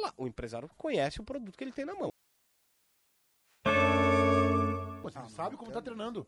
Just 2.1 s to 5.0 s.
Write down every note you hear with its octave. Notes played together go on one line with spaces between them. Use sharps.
F#2 A3 D4 A4 C#5 D6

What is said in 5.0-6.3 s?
Mas ele sabe como tá treinando.